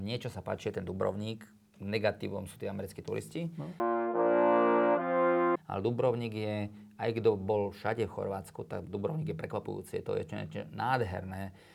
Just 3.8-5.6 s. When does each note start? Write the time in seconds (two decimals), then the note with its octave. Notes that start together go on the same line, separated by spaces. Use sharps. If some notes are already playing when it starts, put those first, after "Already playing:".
Already playing: A#2 A#3 F4
4.14 A#2 F3 A#3 D4
4.96 F3 C4 F4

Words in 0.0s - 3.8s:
Mne, čo sa páči, je ten Dubrovník, negatívom sú tí americkí turisti, no.